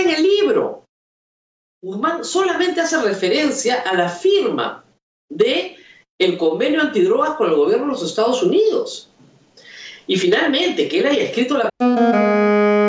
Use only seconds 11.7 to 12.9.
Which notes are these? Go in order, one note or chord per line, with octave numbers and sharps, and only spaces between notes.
B3
A#3
G#3